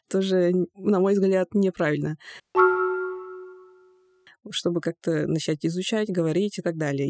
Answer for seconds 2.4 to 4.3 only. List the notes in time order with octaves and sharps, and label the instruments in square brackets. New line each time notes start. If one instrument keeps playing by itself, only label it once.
[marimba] F#4 A5 C#6 E6 F6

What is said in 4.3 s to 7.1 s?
чтобы как-то начать изучать, говорить и так далее.